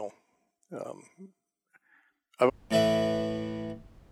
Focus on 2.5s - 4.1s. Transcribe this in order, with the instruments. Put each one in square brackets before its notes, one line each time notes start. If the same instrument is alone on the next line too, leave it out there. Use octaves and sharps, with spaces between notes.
[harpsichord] A2 E3 B4 E5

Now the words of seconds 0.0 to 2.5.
know. Um, I've